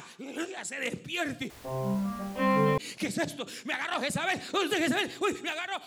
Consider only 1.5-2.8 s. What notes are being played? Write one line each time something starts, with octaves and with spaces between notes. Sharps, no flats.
C3
G3
A#3
G3
G3 C4
D3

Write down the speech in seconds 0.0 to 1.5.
y se despierte.